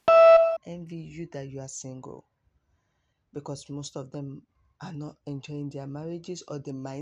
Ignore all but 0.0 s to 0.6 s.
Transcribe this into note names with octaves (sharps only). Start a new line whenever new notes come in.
E5